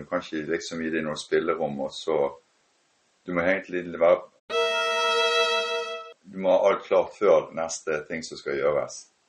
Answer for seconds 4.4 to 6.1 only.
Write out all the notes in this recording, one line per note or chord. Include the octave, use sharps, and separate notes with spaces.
A#4 E5